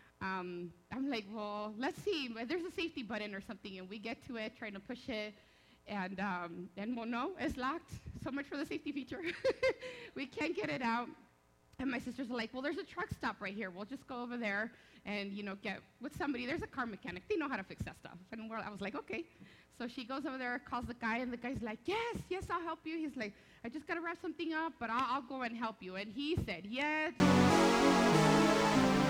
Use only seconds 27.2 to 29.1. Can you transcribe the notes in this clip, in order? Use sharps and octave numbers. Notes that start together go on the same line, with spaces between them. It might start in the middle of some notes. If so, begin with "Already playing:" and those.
Already playing: F#2 C#3 F#3 B3 D4
F#3 A#3 C#4 E4 G#4
D#3 G#3 C#4 E4 A4
F2 D3 G3 C4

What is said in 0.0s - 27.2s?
um, I'm like, well, let's see. There's a safety button or something, and we get to it, trying to push it, and, um, and well, no, it's locked. So much for the safety feature. we can't get it out. And my sisters are like, well, there's a truck stop right here. We'll just go over there and, you know, get with somebody. There's a car mechanic. They know how to fix that stuff. And I was like, okay. So she goes over there, calls the guy, and the guy's like, yes, yes, I'll help you. He's like, I just got to wrap something up, but I'll, I'll go and help you. And he said yes.